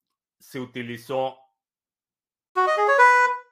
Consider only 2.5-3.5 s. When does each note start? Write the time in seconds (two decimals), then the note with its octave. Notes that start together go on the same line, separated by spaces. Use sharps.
2.56 F#4
2.67 D#5
2.77 G#4
2.88 C#5
2.98 B4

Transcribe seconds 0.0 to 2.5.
se utilizó